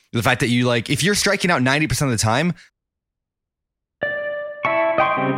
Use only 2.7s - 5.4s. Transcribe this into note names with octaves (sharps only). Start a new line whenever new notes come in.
D5
E4 E5 A5 C#6
D#5 G5 C6 C#6
C#3 G3 C4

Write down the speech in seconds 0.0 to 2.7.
the fact that you like, if you're striking out 90% of the time,